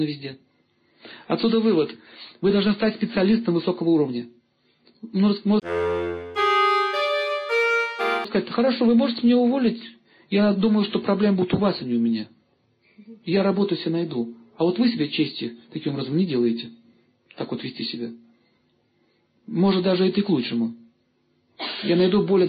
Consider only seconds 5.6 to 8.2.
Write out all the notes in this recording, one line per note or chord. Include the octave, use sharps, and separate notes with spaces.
F2
G4 G#4
G#4 D5
A#4
G#3 A#3 F4 G4 G#4